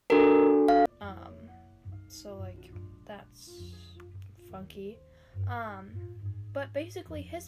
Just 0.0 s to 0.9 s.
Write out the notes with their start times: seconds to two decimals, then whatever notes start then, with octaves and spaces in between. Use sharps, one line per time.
0.10 D4 F#4 A4 A#4
0.68 F5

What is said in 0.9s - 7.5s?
Um, so like that's funky. Um, but basically, his